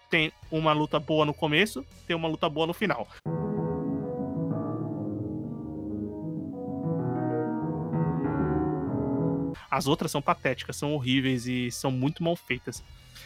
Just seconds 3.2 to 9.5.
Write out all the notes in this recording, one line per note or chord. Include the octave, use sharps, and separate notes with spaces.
E2
G#3
E2
C#3
F#2
B3
F#2
E3
A#1
D#3
A#1
G#2
E1
D#3
A#3
D#2
G#2
G#3
D#4
E3
F#2
B3
F#2
E3
B2
D#4
A#4
A#3
E2
E3
E2
C#3
D#2
F#3
D#2
C#3
E1
C#3
E3